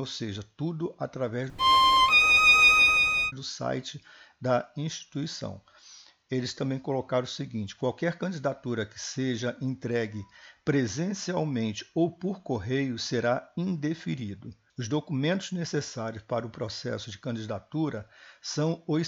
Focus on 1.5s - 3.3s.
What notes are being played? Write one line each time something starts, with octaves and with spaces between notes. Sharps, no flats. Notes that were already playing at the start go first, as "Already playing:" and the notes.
C6
D#6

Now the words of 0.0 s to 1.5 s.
ou seja, tudo através